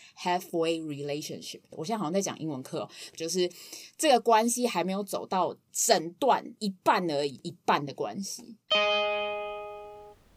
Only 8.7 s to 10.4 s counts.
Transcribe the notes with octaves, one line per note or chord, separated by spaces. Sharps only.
G#4 D#5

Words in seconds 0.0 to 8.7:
halfway relationship。我现在好像在讲英文课哦，就是这个关系还没有走到整段一半而已，一半的关系。